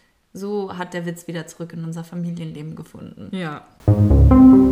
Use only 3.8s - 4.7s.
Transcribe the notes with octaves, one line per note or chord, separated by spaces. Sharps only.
G#2
C#2
C4
G3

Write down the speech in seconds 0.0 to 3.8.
so hat der Witz wieder zurück in unser Familienleben gefunden. Ja.